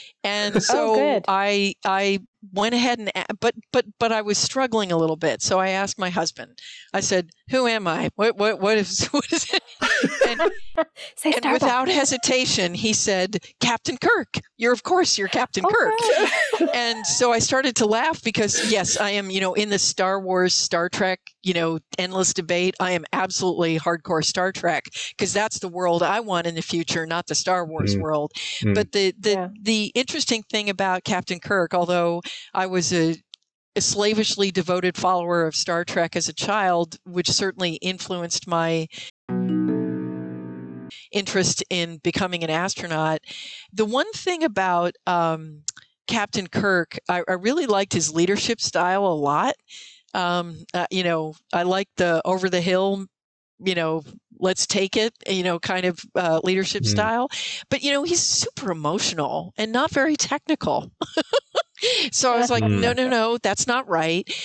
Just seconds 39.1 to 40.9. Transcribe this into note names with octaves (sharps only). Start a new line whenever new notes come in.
B2 F#3
D#4
C3 A4